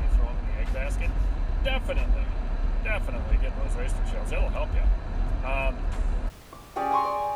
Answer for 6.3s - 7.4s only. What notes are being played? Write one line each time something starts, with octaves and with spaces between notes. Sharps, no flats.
D6
C#4 G4 G#4 D5
G#5 A#5 C6 C#6
D5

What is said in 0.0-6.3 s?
you throw them in the egg basket, definitely definitely get those oyster shells. It'll help you. Um,